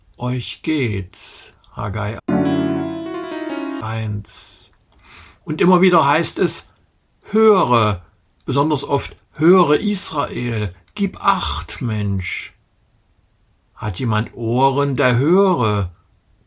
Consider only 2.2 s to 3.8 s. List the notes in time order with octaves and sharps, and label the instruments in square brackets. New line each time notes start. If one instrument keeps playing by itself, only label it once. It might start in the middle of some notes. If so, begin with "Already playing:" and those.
[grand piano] F#2 D3 F#3 A3 C#4 [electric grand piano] F4
[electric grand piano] E4
F#4
F4
E4
D#4
C#4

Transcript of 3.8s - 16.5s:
1. Und immer wieder heißt es, höre, besonders oft, höre Israel, gib acht, Mensch. Hat jemand Ohren, der höre,